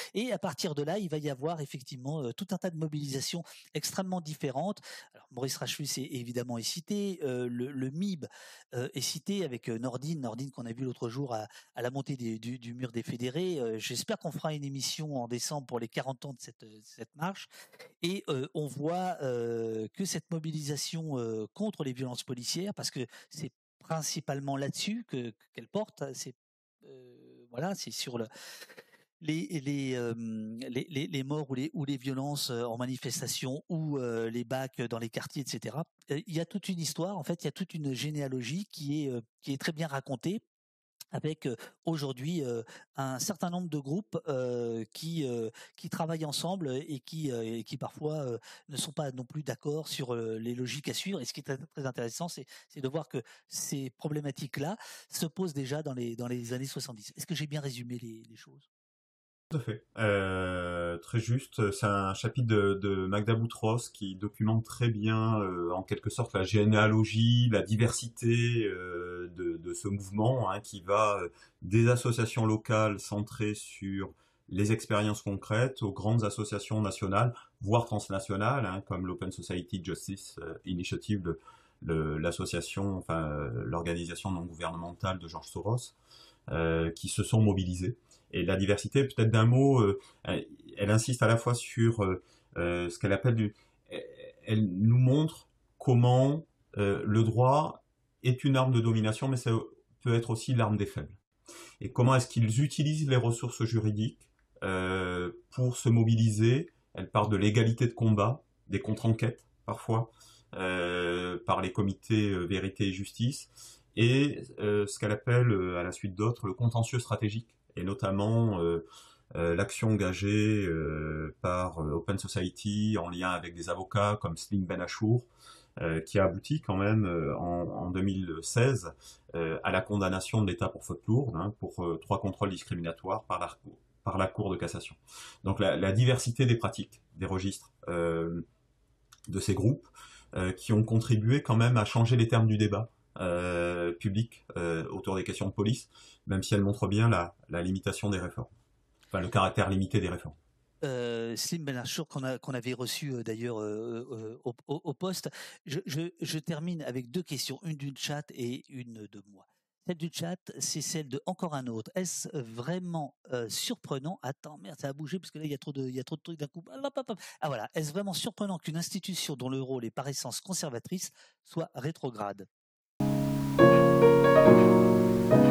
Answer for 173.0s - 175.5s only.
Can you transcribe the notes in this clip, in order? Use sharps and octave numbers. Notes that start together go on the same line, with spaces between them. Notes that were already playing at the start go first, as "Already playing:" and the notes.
Already playing: C#3 G#3 D#4
C#3 F3 A#3 C#5
A#4
C#5
D#5
A#2 F#3 A#3 D#4 C#5
C#3 G#3 B3 D#4 D#5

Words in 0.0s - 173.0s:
Et à partir de là, il va y avoir effectivement tout un tas de mobilisations extrêmement différentes. Alors, Maurice Rachus est évidemment est cité, le, MIB est cité avec Nordine, Nordine qu'on a vu l'autre jour à, à la montée du, du mur des fédérés. Euh, j'espère qu'on fera une émission en décembre pour les 40 ans de cette, euh, marche. Et euh, on voit que cette mobilisation contre les violences policières, parce que c'est principalement là-dessus que qu'elle porte, hein, c'est voilà, c'est sur le les, les, les, les, morts ou les, ou les violences en manifestation ou les bacs dans les quartiers, etc. Il y a toute une histoire, en fait, il y a toute une généalogie qui est, qui est très bien racontée avec aujourd'hui un certain nombre de groupes qui qui travaillent ensemble et qui qui parfois ne sont pas non plus d'accord sur les logiques à suivre. Et ce qui est très intéressant, c'est c'est de voir que ces problématiques là se posent déjà dans les dans les années 70. Est-ce que j'ai bien résumé les, les choses? Tout à fait. Euh, très juste. C'est un chapitre de, de, Magda Boutros qui documente très bien, euh, en quelque sorte, la généalogie, la diversité euh, de, ce mouvement, hein, qui va des associations locales centrées sur les expériences concrètes aux grandes associations nationales, voire transnationales, hein, comme l'Open Society Justice Initiative, l'association, enfin l'organisation non gouvernementale de George Soros, qui se sont mobilisés et la diversité, peut-être d'un mot, euh, elle, insiste à la fois sur euh, euh, ce qu'elle appelle du... Elle nous montre comment le droit est une arme de domination, mais ça peut être aussi l'arme des faibles. Et comment est-ce qu'ils utilisent les ressources juridiques pour se mobiliser. Elle parle de l'égalité de combat, des contre-enquêtes parfois, par les comités vérité et justice, et ce qu'elle appelle, à la suite d'autres, le contentieux stratégique et notamment euh, euh, l'action engagée euh, par Open Society en lien avec des avocats comme Slim Ben Achour, qui a abouti quand même en, en, 2016 à la condamnation de l'État pour faute lourde, hein, pour trois contrôles discriminatoires par la, par la Cour de cassation. Donc la diversité des pratiques, des registres de ces groupes, qui ont contribué quand même à changer les termes du débat euh, public euh, autour des questions de police, même si elle montre bien la, limitation des réformes, enfin le caractère limité des réformes. Euh, Slim Benachour qu'on avait reçu euh, d'ailleurs euh, au, au, poste. Je, termine avec deux questions, une d'une chat et une de moi. Celle du chat, c'est celle de encore un autre. Est-ce vraiment surprenant? Attends, merde, ça a bougé parce que là il y a trop de, il y a trop de trucs d'un coup. Ah voilà, est-ce vraiment surprenant qu'une institution dont le rôle est par essence conservatrice soit rétrograde?